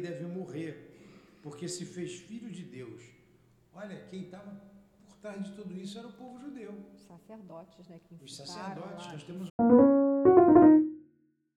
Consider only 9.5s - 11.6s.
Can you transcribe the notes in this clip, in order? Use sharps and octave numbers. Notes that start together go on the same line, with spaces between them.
A#3
B3
C#4
F#4
F4
D#4
F4
D#4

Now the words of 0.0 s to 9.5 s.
deve morrer, porque se fez filho de Deus. Olha, quem estava trás de tudo isso era o povo judeu. Os sacerdotes, né? Que Os sacerdotes, lá, nós temos